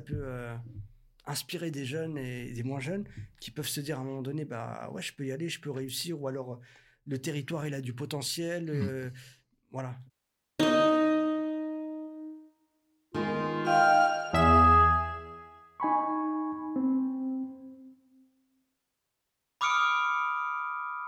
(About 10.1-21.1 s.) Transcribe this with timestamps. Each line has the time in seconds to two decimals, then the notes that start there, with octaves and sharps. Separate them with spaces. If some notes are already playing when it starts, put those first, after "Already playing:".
10.59 D#4 D#5
13.14 D#3 G#3 B3 F4
13.67 D#5 F5 G5 F6
14.33 E2 G#4 E5 E7
15.80 D#4 G#5 B5 C#6
16.76 C4
19.61 B5 D6 D#6 F6 C#7 D7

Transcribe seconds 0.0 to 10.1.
peut inspirer des jeunes et des moins jeunes qui peuvent se dire à un moment donné, bah ouais, je peux y aller, je peux réussir, ou alors le territoire, il a du potentiel. Mm. Euh, voilà.